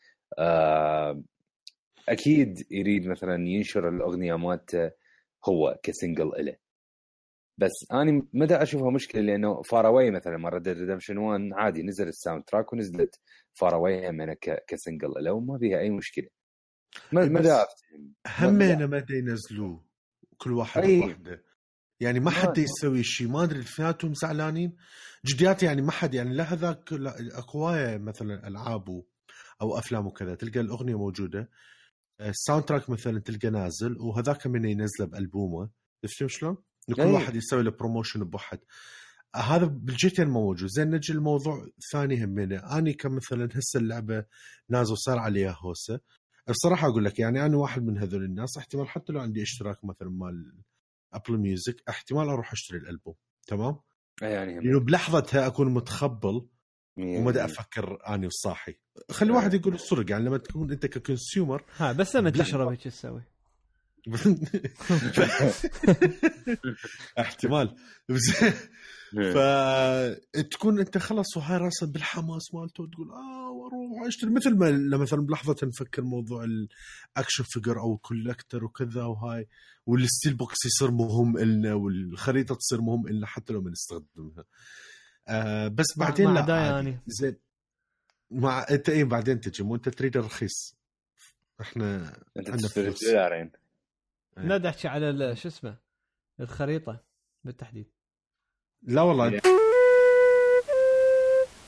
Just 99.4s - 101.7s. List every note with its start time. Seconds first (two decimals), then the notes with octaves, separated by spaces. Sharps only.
99.44 F#4
99.58 A4
99.72 B4
100.68 D5
100.73 C5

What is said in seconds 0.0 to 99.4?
آه أكيد يريد مثلا ينشر الأغنية مالته هو ك single إله. بس أنا ما دا اشوفها مشكلة لأنه Far Away مثلا مرة Redemption 1 عادي نزل ال soundtrack ونزلت Far Away ك- ك single له وما فيها أي مشكلة. ما ما همينه ما دا ينزلوه كل واحد أي. بوحده. يعني ما حد يسوي شيء ما أدري اثنيناتهم زعلانين. جديات يعني ما حد يعني لا هذاك هواية مثلا ألعاب و- أو أفلام وكذا تلقى الأغنية موجودة. ال soundtrack مثلا تلقى نازل وهذاك من ينزله بألبومه. عرفت شلون؟ إنه كل أي. واحد يسوي له promotion بوحد هذا بالجهتين موجود زين نجي الموضوع ثاني همينه أني كمثلا هسه اللعبة نازل صار عليها هوسة الصراحه أقول لك يعني أنا واحد من هذول الناس احتمال حتى لو عندي اشتراك مثلا مال Apple Music احتمال أروح أشتري الألبوم تمام؟ يعني هم- لأنه بلحظتها أكون متخبل وما دا بالمية. أفكر أني وصاحي خلي واحد يقول الصدق يعني لما تكون أنت ك consumer ها بس لما بلا- تشرب إيش تسوي؟ احتمال بس فتكون انت خلاص وهاي راسا بالحماس مالته وتقول آه وأروح اشتري مثل ما مثلا بلحظة نفكر موضوع ال action figure أو collector وكذا وهاي والستيل بوكس يصير مهم إلنا والخريطة تصير مهم إلنا حتى لو ما نستخدمها آه بس بعدين مع لا. يعني. زين مع انت إيه بعدين تجي مو أنت تريد الرخيص إحنا أنت عندنا تشتري فلوس. دولارين إيه. لا دا احكي على ال- شو اسمه؟ الخريطة بالتحديد. لا والله أنت.